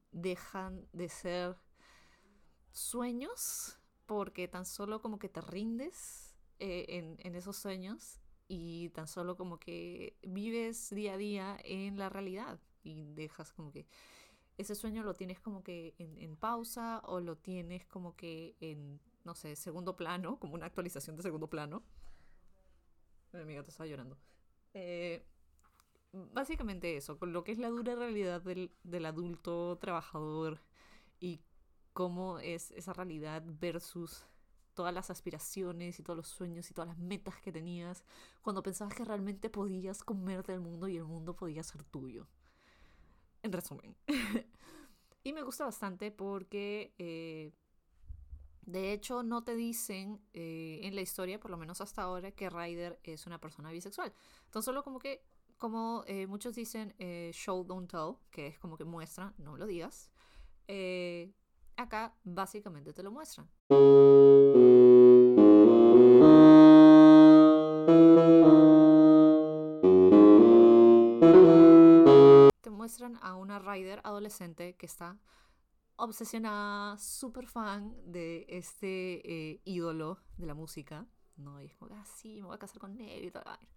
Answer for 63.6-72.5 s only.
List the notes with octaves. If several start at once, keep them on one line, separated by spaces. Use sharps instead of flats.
C#3
B2
G#2
A#2
B2
D#3
E3
E3
D#3
F#2
G#2
A#2
E3
F#3
E3
C#3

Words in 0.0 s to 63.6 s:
dejan de ser sueños porque tan solo como que te rindes eh, en esos sueños y tan solo como que vives día a día en la realidad y dejas como que ese sueño lo tienes como que en, pausa o lo tienes como que en, no sé, segundo plano, como una actualización de segundo plano. Mi gato estaba llorando. Eh, básicamente eso, con lo que es la dura realidad del, del adulto trabajador y cómo es esa realidad versus todas las aspiraciones y todos los sueños y todas las metas que tenías cuando pensabas que realmente podías comerte el mundo y el mundo podía ser tuyo en resumen. y me gusta bastante porque, eh, de hecho, no te dicen eh, en la historia, por lo menos hasta ahora, que Ryder es una persona bisexual. Entonces, solo como que, como eh, muchos dicen, show, don't tell, que es como que muestra, no lo digas. acá, básicamente, te lo muestran.